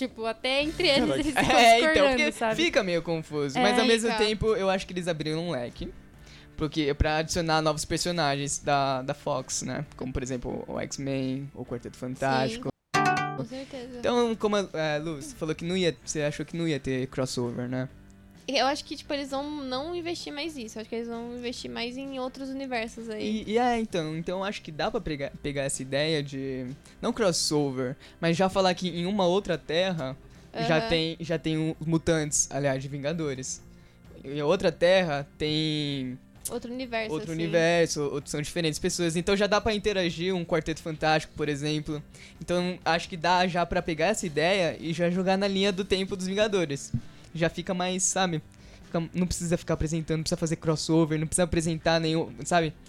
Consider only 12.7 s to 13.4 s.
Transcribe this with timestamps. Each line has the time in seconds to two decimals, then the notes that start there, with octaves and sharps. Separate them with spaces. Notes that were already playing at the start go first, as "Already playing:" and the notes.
12.94 D3 A3 G4
13.05 F#4
13.17 G4